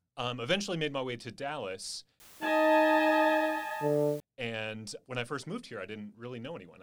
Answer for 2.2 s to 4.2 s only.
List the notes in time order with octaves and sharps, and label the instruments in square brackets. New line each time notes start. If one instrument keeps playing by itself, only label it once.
[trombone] D#4 [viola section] D#5 G#5 A5
[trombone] D3